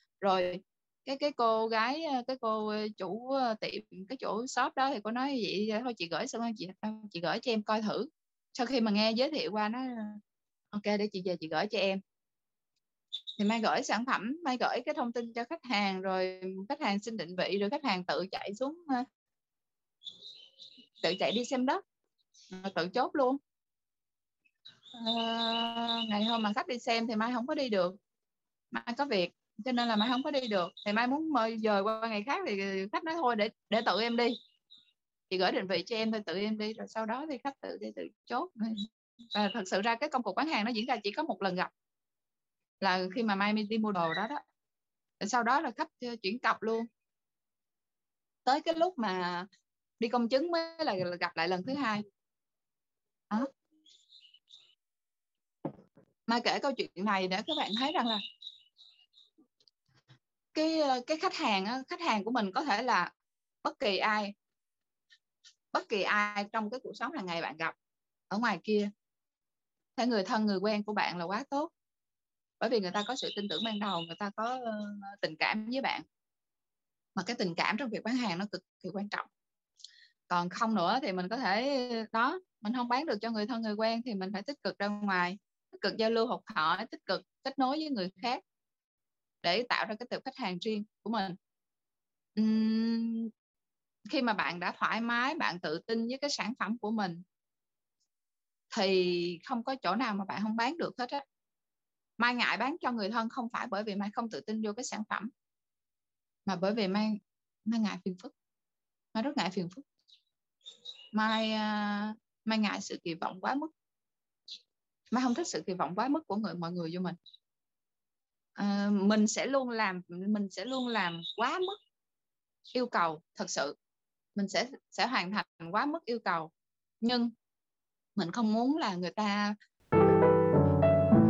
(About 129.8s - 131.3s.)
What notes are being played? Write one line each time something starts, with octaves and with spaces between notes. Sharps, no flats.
G2 E3 A4
G4
A4
B4
F#2 D3
E5
A2 E3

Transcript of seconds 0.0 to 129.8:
Rồi cái cái cô gái ờ, cái cô ờ, chủ ờ, tiệm cái chủ shop đó thì cô nói vậy thôi chị gửi xong chị chị gửi cho em coi thử. Sau khi mà nghe giới thiệu qua nó ok để chị về chị gửi cho em. Thì mai gửi sản phẩm mai gửi cái thông tin cho khách hàng rồi khách hàng xin định vị rồi khách hàng tự chạy xuống tự chạy đi xem đất tự chốt luôn. À, ngày hôm mà khách đi xem thì mai không có đi được. Mai có việc cho nên là mai không có đi được. Thì mai muốn mời dời qua ngày khác thì khách nói thôi, để để tự em đi. Chị gửi định vị cho em thôi, tự em đi, rồi sau đó thì khách tự đi tự chốt. Và thật sự ra cái công cuộc bán hàng nó diễn ra chỉ có một lần gặp. Là khi mà mai đi mua đồ đó đó. Sau đó là khách ờ, chuyển cọc luôn. Tới cái lúc mà đi công chứng mới là gặp lại lần thứ hai. Đó. mai kể câu chuyện này để các bạn thấy rằng là cái ờ, cái khách hàng khách hàng của mình có thể là bất kỳ ai, bất kỳ ai trong cái cuộc sống hàng ngày bạn gặp ở ngoài kia. Thế người thân, người quen của bạn là quá tốt. Bởi vì người ta có sự tin tưởng ban đầu, người ta có ờ, tình cảm với bạn. Mà cái tình cảm trong việc bán hàng nó cực kỳ quan trọng. Còn không nữa thì mình có thể, đó, mình không bán được cho người thân, người quen thì mình phải tích cực ra ngoài, tích cực giao lưu học hỏi, tích cực kết nối với người khác để tạo ra cái tệp khách hàng riêng của mình. Uhm, khi mà bạn đã thoải mái bạn tự tin với cái sản phẩm của mình thì không có chỗ nào mà bạn không bán được hết á. Mai ngại bán cho người thân không phải bởi vì mai không tự tin vô cái sản phẩm mà bởi vì mai mai ngại phiền phức. Mai rất ngại phiền phức. Mai uh, mai ngại sự kỳ vọng quá mức. Mai không thích sự kỳ vọng quá mức của người mọi người vô mình uh, mình sẽ luôn làm mình sẽ luôn làm quá mức yêu cầu thật sự. Mình sẽ sẽ hoàn thành quá mức yêu cầu nhưng mình không muốn là người ta